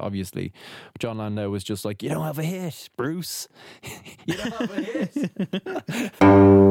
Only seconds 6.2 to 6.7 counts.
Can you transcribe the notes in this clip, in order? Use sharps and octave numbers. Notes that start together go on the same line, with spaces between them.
G2